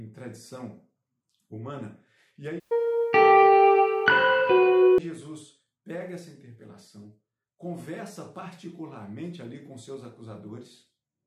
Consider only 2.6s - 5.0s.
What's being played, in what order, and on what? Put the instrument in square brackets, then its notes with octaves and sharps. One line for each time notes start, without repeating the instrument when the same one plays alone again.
[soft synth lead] A#4
[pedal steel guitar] G4 [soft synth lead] A4
[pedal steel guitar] C5 B5 F#6
[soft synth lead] F#4 [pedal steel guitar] B4